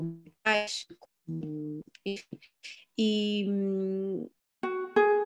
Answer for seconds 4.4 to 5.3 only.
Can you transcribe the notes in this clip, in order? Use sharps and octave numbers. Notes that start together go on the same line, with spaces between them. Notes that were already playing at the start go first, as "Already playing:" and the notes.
F#4
G#4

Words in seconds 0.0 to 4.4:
enfim. E,